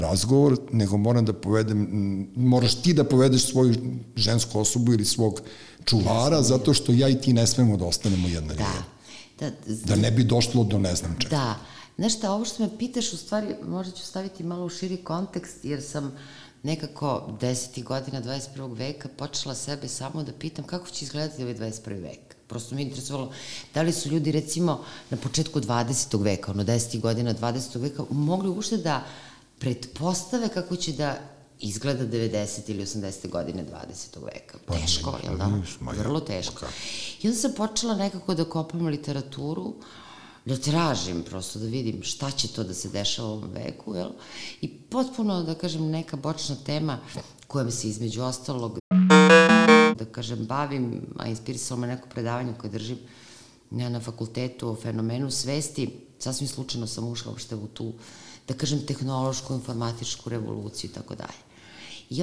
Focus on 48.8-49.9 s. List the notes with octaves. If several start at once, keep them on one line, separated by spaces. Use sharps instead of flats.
F#3
D#3 F#3
E3 B4
E3 A3
D#3 A3